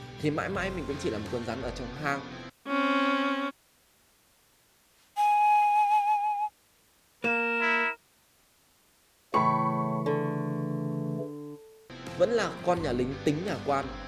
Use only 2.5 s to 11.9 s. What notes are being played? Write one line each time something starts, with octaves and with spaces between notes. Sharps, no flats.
C4 C#4
G#5
A#3 A#4 E7
E4
A2 C#3 E3 A3 B5 C#6
D3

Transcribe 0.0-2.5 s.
thì mãi mãi mình cũng chỉ là một con rắn ở trong hang.